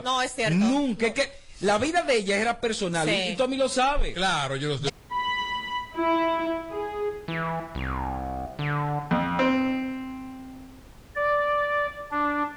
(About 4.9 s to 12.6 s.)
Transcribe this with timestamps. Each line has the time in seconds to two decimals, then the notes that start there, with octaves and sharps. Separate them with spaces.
5.14 B5
5.96 E4
6.71 G#4
7.28 E3
7.75 C2
8.59 D3
9.11 F2
9.39 C4
11.16 D5
12.11 D4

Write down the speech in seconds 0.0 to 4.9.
No, es cierto. Nunca, es que la vida de ella era personal Sí. y, Tommy lo sabe. Claro, yo lo sé.